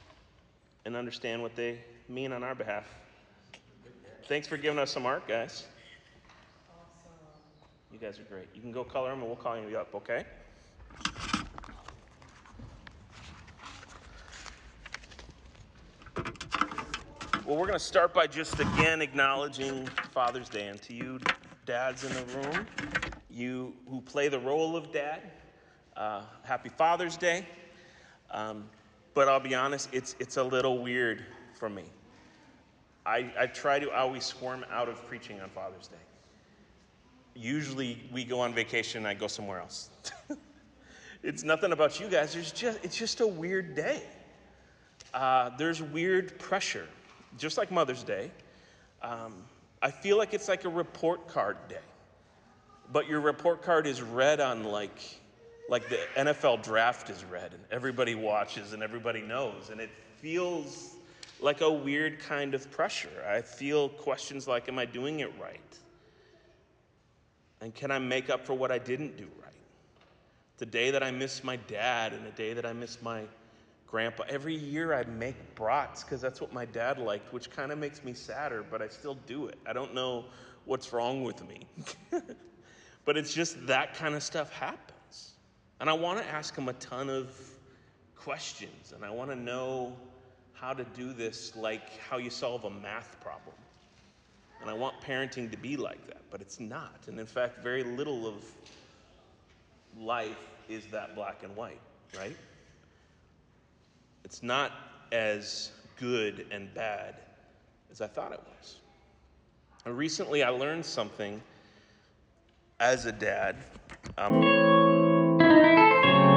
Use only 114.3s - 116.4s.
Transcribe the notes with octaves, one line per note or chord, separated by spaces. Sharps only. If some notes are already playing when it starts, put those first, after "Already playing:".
Already playing: E3 A3 C4
C#5
E4
D#4
E4
A4
C5
C#3 F#3 A3 C4 C#5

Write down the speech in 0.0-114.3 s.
and understand what they mean on our behalf. Thanks for giving us some art, guys. You guys are great. You can go color them and we'll call you up, okay? Well, we're going to start by just again acknowledging Father's Day. And to you, dads in the room, you who play the role of dad, uh, happy Father's Day. Um, but I'll be honest, it's, it's a little weird for me. I, I try to always squirm out of preaching on Father's Day. Usually we go on vacation and I go somewhere else. it's nothing about you guys. There's just, it's just a weird day. Uh, there's weird pressure just like Mother's Day, um, I feel like it's like a report card day. But your report card is read on like, like the NFL draft is read, and everybody watches and everybody knows, and it feels like a weird kind of pressure. I feel questions like, Am I doing it right? And can I make up for what I didn't do right? The day that I miss my dad, and the day that I miss my grandpa. Every year I make brats because that's what my dad liked, which kind of makes me sadder, but I still do it. I don't know what's wrong with me. but it's just that kind of stuff happens. And I want to ask him a ton of questions, and I want to know how to do this like how you solve a math problem. And I want parenting to be like that, but it's not. And in fact, very little of life is that black and white, right? It's not as good and bad as I thought it was. And recently, I learned something as a dad. Uh,